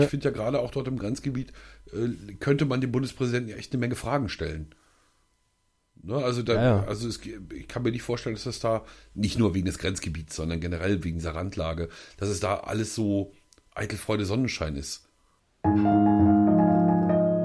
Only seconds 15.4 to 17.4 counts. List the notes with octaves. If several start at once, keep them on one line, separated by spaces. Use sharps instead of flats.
G#2 G#5
F5
G#2
G#5
G#2
F5
F3 D#5
G#5
F5
F3
G#5
F3
D#5